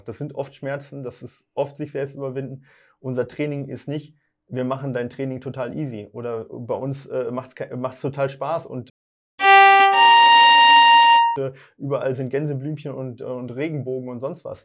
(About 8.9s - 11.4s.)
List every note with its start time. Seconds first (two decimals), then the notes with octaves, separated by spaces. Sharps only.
9.41 G4
9.95 A#5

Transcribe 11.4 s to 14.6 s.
äh, überall sind Gänseblümchen und, äh, und Regenbogen und sonst was.